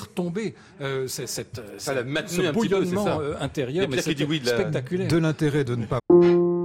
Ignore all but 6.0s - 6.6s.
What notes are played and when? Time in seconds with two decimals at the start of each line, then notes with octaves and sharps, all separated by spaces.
6.10 F3